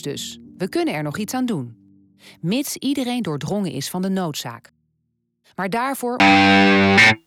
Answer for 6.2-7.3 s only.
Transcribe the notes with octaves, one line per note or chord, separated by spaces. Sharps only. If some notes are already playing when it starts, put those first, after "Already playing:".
Already playing: G2
A2